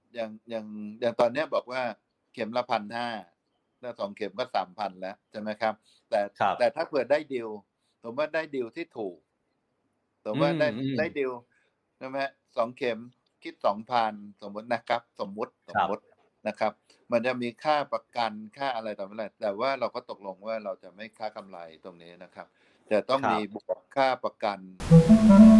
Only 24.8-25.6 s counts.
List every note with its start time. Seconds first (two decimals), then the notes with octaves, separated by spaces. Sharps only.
24.91 E3
25.10 A3
25.29 G3
25.39 A3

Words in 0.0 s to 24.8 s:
อย่างอย่างอย่างตอนเนี้ยบอกว่าเข็มละพันห้าถ้าสองเข็มก็สามพันแล้วใช่ไหมครับแต่ครับแต่ถ้าเผื่อได้ดิวสมมติว่าได้ดิวที่ถูกสมมติว่าได้อืมอืมได้ดิวใช่ไหมสองเข็มคิดสองพันสมมตินะครับ สมมติสมมตินะครับมันจะมีค่าประกันค่าอะไรต่ออะไรแต่ว่าเราก็ตกลงว่าเราจะไม่ค่ากำไรตรงนี้นะครับจะต้องครับมีบวกค่าประกัน